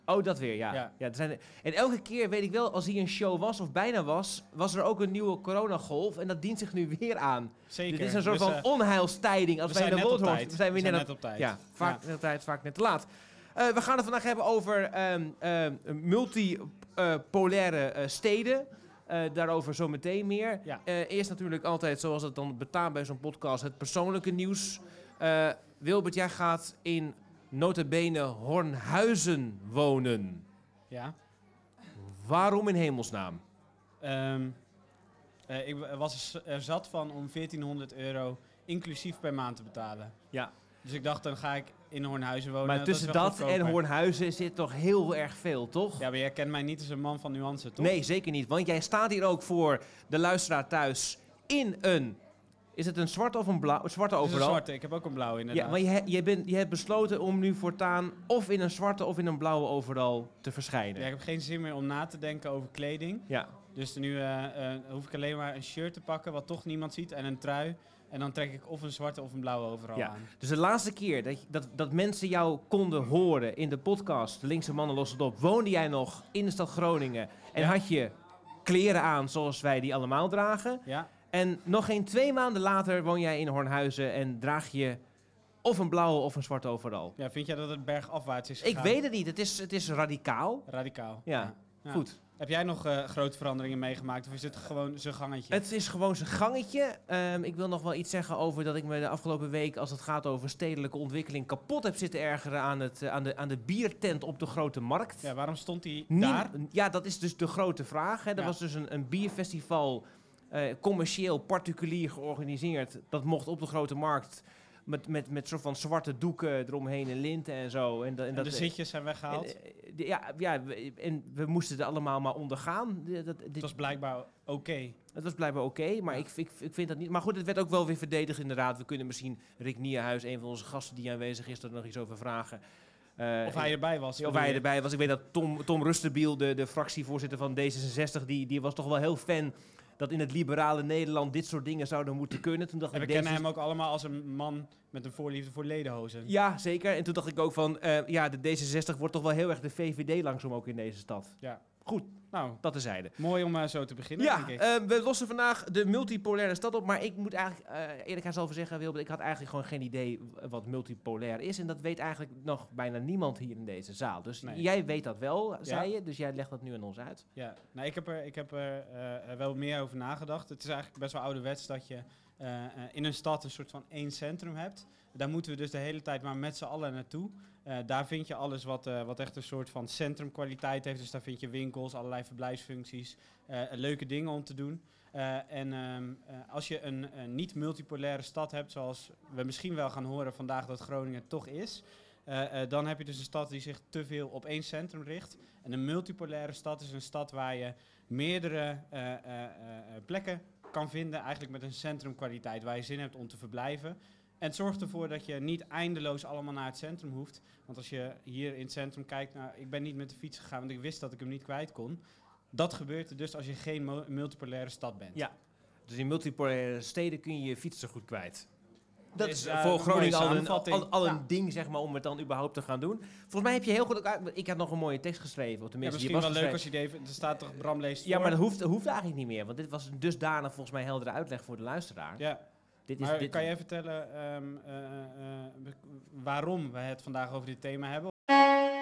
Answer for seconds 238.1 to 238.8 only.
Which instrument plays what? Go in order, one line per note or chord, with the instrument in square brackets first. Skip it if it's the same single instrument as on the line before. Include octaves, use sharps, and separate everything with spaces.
[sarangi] C#4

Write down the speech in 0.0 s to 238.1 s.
Oh, dat weer, ja. Ja. ja. er zijn, en elke keer weet ik wel, als hier een show was of bijna was, was er ook een nieuwe coronagolf. En dat dient zich nu weer aan. Zeker. Dit is een soort Dus, van onheilstijding. Als wij de World tijd. We zijn weer We zijn net, op tijd. Ja, vaak Ja. net op tijd, vaak net te laat. Eh, we gaan het vandaag hebben over ehm, ehm, multipolaire eh, steden. Eh, daarover zometeen meer. Ja. Eh, eerst natuurlijk altijd, zoals het dan betaamt bij zo'n podcast, het persoonlijke nieuws. Eh, Wilbert, jij gaat in notabene Hornhuizen wonen. Ja. Waarom in hemelsnaam? Ehm, eh, ik was er zat van om 1400 euro inclusief per maand te betalen. Ja. Dus ik dacht, dan ga ik in Hornhuizen wonen. maar tussen dat en goedkoper. Hornhuizen zit toch heel erg veel, toch? Ja, maar jij kent mij niet als een man van nuance, toch? Nee, zeker niet. Want jij staat hier ook voor de luisteraar thuis in een... Is het een zwarte of een blauw? Zwarte is een overal. zwarte, ik heb ook een blauw inderdaad. Ja, maar je, bent, je hebt besloten om nu voortaan of in een zwarte of in een blauwe overal te verschijnen. Ja, ik heb geen zin meer om na te denken over kleding. Ja. Dus nu eh, eh, hoef ik alleen maar een shirt te pakken, wat toch niemand ziet, en een trui. En dan trek ik of een zwarte of een blauwe overal Ja. aan. Dus de laatste keer dat, dat, dat mensen jou konden horen in de podcast De Linkse Mannen Lossen het op, woonde jij nog in de stad Groningen en Ja. had je kleren aan zoals wij die allemaal dragen. Ja, En nog geen twee maanden later woon jij in Hornhuizen en draag je of een blauwe of een zwarte overal. ja vind jij dat het bergafwaarts is Ik gegaan? weet het niet, het is, het is radicaal. Radicaal. Ja, Ja. goed. Heb jij nog eh, grote veranderingen meegemaakt of is het gewoon zijn gangetje? Het is gewoon zijn gangetje. Ehm, ik wil nog wel iets zeggen over dat ik me de afgelopen week, als het gaat over stedelijke ontwikkeling, kapot heb zitten ergeren aan, het, eh, aan, de, aan de biertent op de Grote Markt. Ja, waarom stond hij Niem- daar? Ja, dat is dus de grote vraag. Hè. Er Ja. was dus een, een bierfestival, eh, commercieel, particulier georganiseerd. Dat mocht op de Grote Markt. Met, met, met soort van zwarte doeken eromheen en linten en zo. En, dat, en En dat, de zitjes zijn weggehaald. en, eh, de- ja, ja, we- en we moesten het allemaal maar ondergaan. De- Dat, dit- het was blijkbaar oké. het was blijkbaar oké, maar ik, ik, ik vind dat niet. Maar goed, het werd ook wel weer verdedigd inderdaad. We kunnen misschien Rick Nierhuis, een van onze gasten die aanwezig is, er nog iets over vragen. Eh, Of hij erbij was. of hij erbij was. Ik weet dat Tom, Tom Rustenbiel, de, de fractievoorzitter van D66, die, die was toch wel heel fan dat in het liberale Nederland dit soort dingen zouden moeten kunnen. Toen dacht En we ik, kennen deze- hem ook allemaal als een man met een voorliefde voor ledenhozen. Ja, zeker. En toen dacht ik ook van, eh, ja, de D66 wordt toch wel heel erg de VVD langzaam ook in deze stad. Ja. Goed, Nou, dat tezijde. mooi om eh, zo te beginnen, Ja, denk ik. eh, we lossen vandaag de multipolaire stad op. Maar ik moet eigenlijk eh eerlijkheidshalve zeggen, Wilbert, ik had eigenlijk gewoon geen idee wat multipolair is. En dat weet eigenlijk nog bijna niemand hier in deze zaal. Dus Nee. jij weet dat wel, zei je. Dus jij legt dat nu aan ons uit. Ja, nou, ik heb er, ik heb er wel meer over nagedacht. Het is eigenlijk best wel ouderwets dat je eh, eh, in een stad een soort van één centrum hebt. Daar moeten we dus de hele tijd maar met z'n allen naartoe. Eh, daar vind je alles wat, wat echt een soort van centrumkwaliteit heeft. Dus daar vind je winkels, allerlei verblijfsfuncties, leuke dingen om te doen. En ehm, eh, als je een, een niet-multipolaire stad hebt, zoals we misschien wel gaan horen vandaag dat Groningen toch is... dan heb je dus een stad die zich te veel op één centrum richt. En een multipolaire stad is een stad waar je meerdere eh, plekken kan vinden, eigenlijk met een centrumkwaliteit, waar je zin hebt om te verblijven. En zorgt ervoor dat je niet eindeloos allemaal naar het centrum hoeft. Want als je hier in het centrum kijkt, nou, ik ben niet met de fiets gegaan, want ik wist dat ik hem niet kwijt kon. Dat gebeurt er dus als je geen multipolaire stad bent. Ja. Dus in multipolaire steden kun je je fiets er goed kwijt. Dat Is, is eh, voor Groningen al een, al, al een Ja. ding, zeg maar, om het dan überhaupt te gaan doen. Volgens mij heb je heel goed... ook- Ik had nog een mooie tekst geschreven, of Ja, tenminste, misschien die was wel leuk als je die even... Er staat toch Bram leest Ja, maar dat hoeft, dat hoeft eigenlijk niet meer, want dit was een dusdanig volgens mij heldere uitleg voor de luisteraar. Ja, Dit is, maar dit, kan jij vertellen ehm, eh, eh, eh, waarom we het vandaag over dit thema hebben?